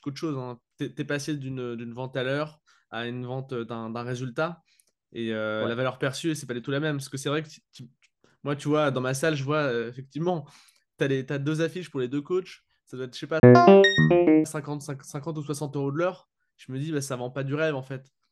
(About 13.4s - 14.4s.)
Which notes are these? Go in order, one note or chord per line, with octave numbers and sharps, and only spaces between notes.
B2
F4
G3
A#6
D#2
F3
D#3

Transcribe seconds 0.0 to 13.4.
qu'autre chose. Hein. Tu es, passé d'une vente à l'heure à une vente d'un résultat. Et euh, la valeur perçue, c'est pas du tout la même. Parce que c'est vrai que moi, tu vois, dans ma salle, je vois effectivement, tu as, as, deux affiches pour les deux coachs ça doit être, je sais pas,